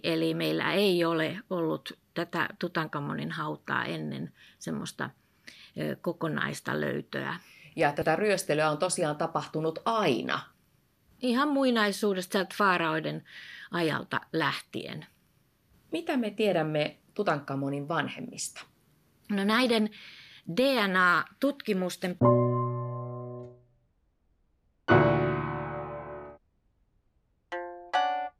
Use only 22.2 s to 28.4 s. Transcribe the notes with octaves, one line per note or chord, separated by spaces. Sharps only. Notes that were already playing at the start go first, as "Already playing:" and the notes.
B2 D5 C6
D2 A#2 E3 F#4 F#6
F3
C#4 D4 F#5